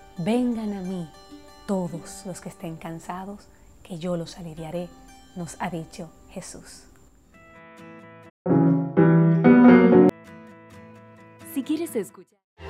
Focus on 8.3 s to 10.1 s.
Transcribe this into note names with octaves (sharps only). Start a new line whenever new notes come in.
F#3
C#3 E3
E3 G3
G3 B3
B3
F#3 A#3
D3 F#3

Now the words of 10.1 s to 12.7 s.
Si quieres escuchar.